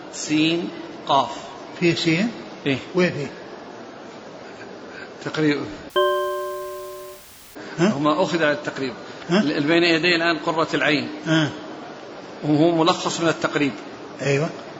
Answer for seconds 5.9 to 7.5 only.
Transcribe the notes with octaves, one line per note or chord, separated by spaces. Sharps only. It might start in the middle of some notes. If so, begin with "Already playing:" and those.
F#4 D5 C6 G6 G7